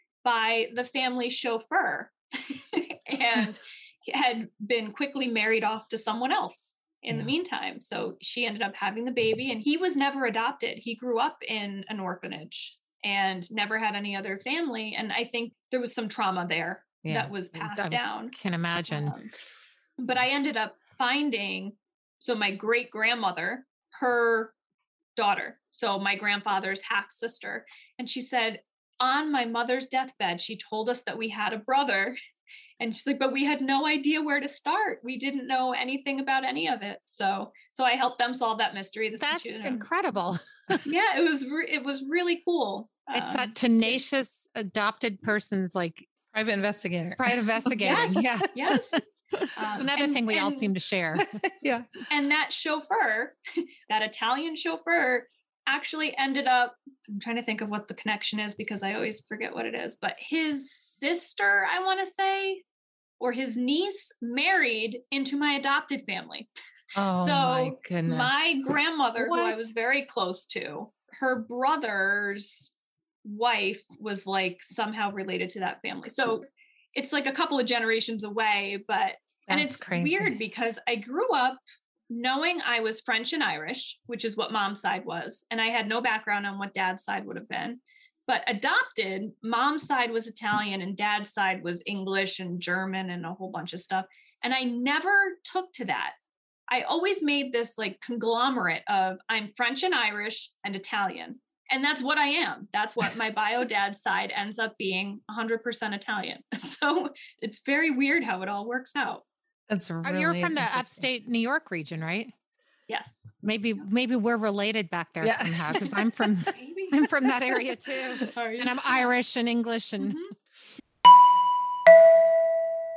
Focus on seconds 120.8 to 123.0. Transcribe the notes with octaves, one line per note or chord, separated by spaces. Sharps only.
B5
E5